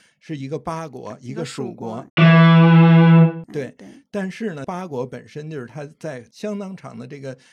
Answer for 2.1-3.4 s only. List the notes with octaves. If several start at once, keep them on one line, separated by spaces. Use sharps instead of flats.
E3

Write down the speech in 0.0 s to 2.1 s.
是一个巴国，一个蜀国。